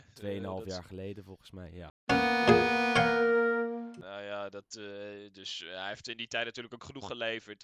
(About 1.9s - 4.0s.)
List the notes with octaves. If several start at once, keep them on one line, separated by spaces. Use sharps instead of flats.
A#3 B3 C#4
A#2 G#4
A#4 C#5 F5 G5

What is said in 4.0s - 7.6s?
Nou ja, dat, eh, dus eh, hij heeft in die tijd natuurlijk ook genoeg geleverd.